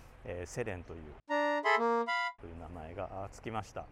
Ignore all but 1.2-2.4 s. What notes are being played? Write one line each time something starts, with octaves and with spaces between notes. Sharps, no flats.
D4 A#5
G#4 A4 E5 B5 C6
A#3
F5 B5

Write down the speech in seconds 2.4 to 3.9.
名前がつきました。